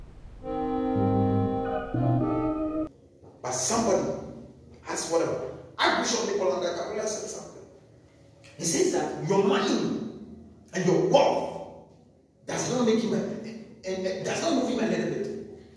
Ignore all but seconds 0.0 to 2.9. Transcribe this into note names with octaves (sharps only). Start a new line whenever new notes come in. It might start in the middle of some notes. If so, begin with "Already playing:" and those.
D#3 C4
G#2 G3
D#5 F#5
B2 F3 C4 D4 E4 F4
D#4 G4 A4 D#5
G2